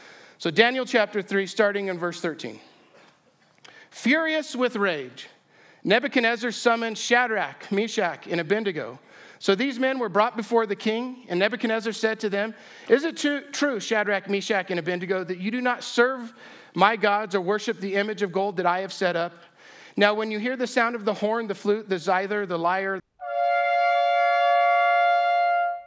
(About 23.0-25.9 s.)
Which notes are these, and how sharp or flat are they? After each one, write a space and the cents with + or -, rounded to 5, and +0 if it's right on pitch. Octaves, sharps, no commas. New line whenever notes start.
C#5 +45 F5 +0